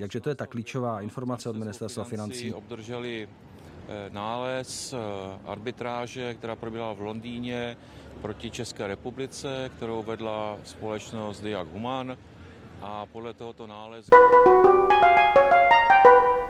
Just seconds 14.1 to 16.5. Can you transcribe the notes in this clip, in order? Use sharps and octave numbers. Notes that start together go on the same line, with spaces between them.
B4
B4
F#4
G4
G#5
F5
G#5
C#5
F5
A#5
G5
B4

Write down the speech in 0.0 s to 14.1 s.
Takže to je ta klíčová informace od ministerstva financí. Obdrželi eh, nález arbitráže, která proběhla v Londýně proti České republice, kterou vedla společnost Diag Human a podle tohoto nálezu...